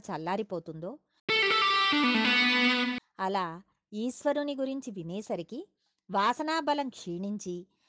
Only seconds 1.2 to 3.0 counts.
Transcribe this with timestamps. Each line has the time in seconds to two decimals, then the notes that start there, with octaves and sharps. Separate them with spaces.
1.30 A4
1.42 G4
1.50 A4
1.62 G4
1.93 D4
2.03 B3
2.14 A3
2.25 B3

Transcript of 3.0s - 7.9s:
అలా ఈశ్వరుని గురించి వినేసరికి వాసనాబలం క్షీణించి